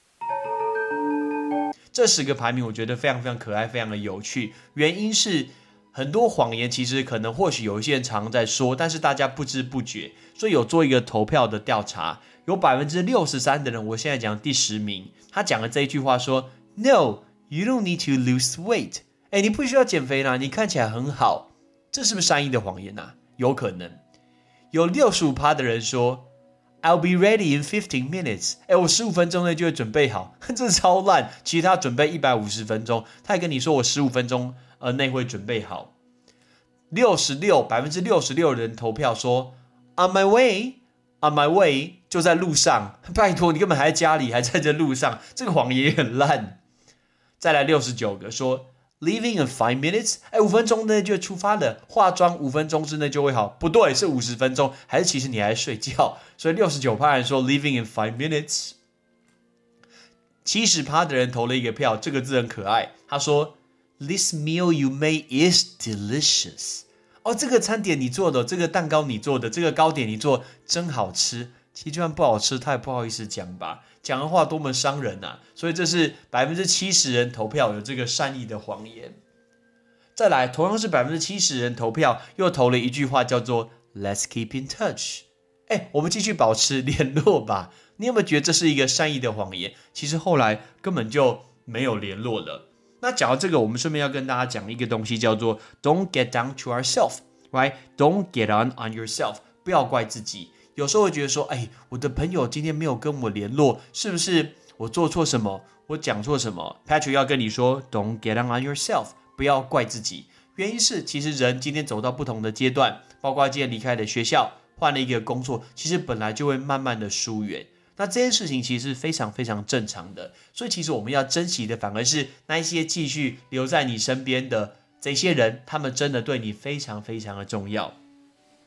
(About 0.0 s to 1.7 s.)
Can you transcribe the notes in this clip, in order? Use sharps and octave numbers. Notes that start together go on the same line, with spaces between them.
A#5
C#5 A5
A4 A#5
A4 A#5
A4 G6
D4 A#5
D4 A5
A4
D4 A5
D5 G5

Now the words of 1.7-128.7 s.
这十个排名我觉得非常非常可爱，非常的有趣。原因是。很多谎言其实可能或许有一些人常在说，但是大家不知不觉。所以有做一个投票的调查，有百分之六十三的人，我现在讲第十名，他讲了这一句话说：“No, you don't need to lose weight。” 哎，你不需要减肥啦，你看起来很好。这是不是善意的谎言呐？有可能。有六十五趴的人说：“I'll be ready in fifteen minutes。”哎，我十五分钟内就会准备好， 这超烂。其实他准备一百五十分钟，他还跟你说我十五分钟。呃，内会准备好，六十六百分之六十六人投票说，On my way，On my way，就在路上。拜托，你根本还在家里，还在这路上， 这个谎言也很烂。再来六十九个说，Leaving in five minutes，哎，五分钟内就出发了，化妆五分钟之内就会好。不对，是五十分钟，还是其实你还在睡觉？所以六十九趴人说 Leaving in five minutes，七十趴的人投了一个票，这个字很可爱，他说。This meal you made is delicious。哦，这个餐点你做的，这个蛋糕你做的，这个糕点你做真好吃。其实就算不好吃，他也不好意思讲吧，讲的话多么伤人呐！所以这是百分之七十人投票有这个善意的谎言。再来，同样是百分之七十人投票，又投了一句话叫做 “Let's keep in touch”。哎，我们继续保持联络吧。你有没有觉得这是一个善意的谎言？其实后来根本就没有联络了。那讲到这个，我们顺便要跟大家讲一个东西，叫做 “Don't get down to ourselves”，right？Don't get on on yourself，不要怪自己。有时候会觉得说，哎，我的朋友今天没有跟我联络，是不是我做错什么？我讲错什么？Patrick 要跟你说，Don't get on on yourself，不要怪自己。原因是，其实人今天走到不同的阶段，包括今天离开了学校，换了一个工作，其实本来就会慢慢的疏远。那这件事情其实是非常非常正常的。所以，其实我们要珍惜的，反而是那一些继续留在你身边的这些人，他们真的对你非常非常的重要。